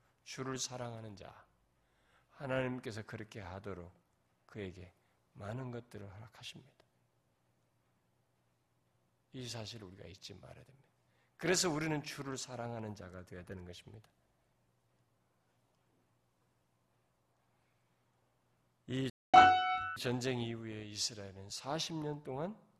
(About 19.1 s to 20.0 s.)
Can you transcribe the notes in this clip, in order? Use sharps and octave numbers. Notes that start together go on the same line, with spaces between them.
F#5 E6 F#6